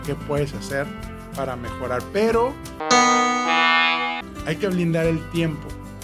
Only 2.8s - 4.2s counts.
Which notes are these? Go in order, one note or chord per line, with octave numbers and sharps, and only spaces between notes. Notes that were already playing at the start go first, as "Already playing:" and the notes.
Already playing: D#3
B3
E3